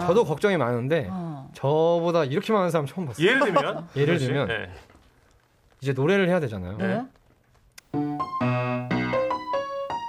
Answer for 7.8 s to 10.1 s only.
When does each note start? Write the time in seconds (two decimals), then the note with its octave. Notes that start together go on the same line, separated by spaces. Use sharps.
7.94 D3
8.20 C6
8.41 B2
8.91 B1
9.13 C5
9.30 B5
9.53 C#5
9.90 A#5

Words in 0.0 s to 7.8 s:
저도 걱정이 많은데 어. 저보다 이렇게 많은 사람 처음 봤어요. 예를 들면? 예를. 들면 네. 이제 노래를 해야 되잖아요. 네.